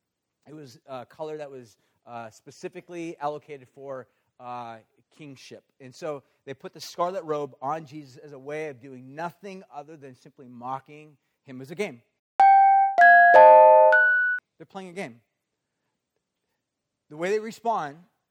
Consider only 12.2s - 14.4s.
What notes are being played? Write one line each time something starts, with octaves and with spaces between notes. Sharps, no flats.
G5
F5 G#6
C5 D#5 A5
F#6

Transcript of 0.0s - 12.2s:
It was a color that was uh, specifically allocated for uh, kingship. And so they put the scarlet robe on Jesus as a way of doing nothing other than simply mocking him as a game.